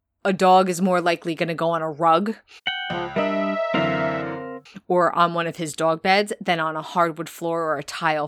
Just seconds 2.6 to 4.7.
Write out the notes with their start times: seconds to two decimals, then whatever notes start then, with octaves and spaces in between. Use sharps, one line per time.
2.67 F#5 G5
2.90 C#2 F3
3.16 G3 D4 A#4 D#5 E5
3.74 F#2 D3 E3 C4 A#4 F5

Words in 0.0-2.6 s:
a dog is more likely going to go on a rug